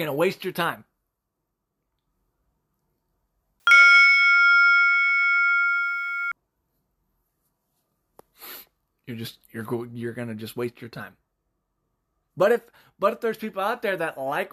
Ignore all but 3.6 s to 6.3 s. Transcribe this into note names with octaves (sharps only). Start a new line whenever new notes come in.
F6 C#7